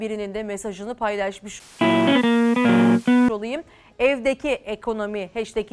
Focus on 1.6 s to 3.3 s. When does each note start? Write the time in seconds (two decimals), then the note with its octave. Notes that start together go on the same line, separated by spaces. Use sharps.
1.81 A#2 F#3 E4
2.07 C#4
2.15 B3
2.23 A#3
2.56 B3
2.64 A#2 F#3 A#3
3.07 B3